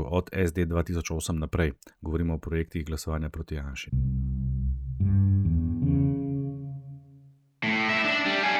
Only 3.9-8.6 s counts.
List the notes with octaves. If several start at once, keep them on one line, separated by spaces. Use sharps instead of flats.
C2
G2
E2
C#3
A2
A2 E5
D4
G3
F5 G#5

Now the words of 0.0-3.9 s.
od SD 2008 naprej, govorimo o projektih glasovanja proti Janši.